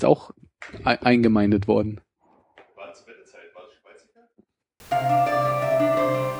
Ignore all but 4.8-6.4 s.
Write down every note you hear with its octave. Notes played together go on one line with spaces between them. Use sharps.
C3 F5
D4
C3 D5
G3
C3 E5
D4
C3 C5
G3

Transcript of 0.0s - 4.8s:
auch e- eingemeindet worden. War das Wendezeit? War das Schweizer?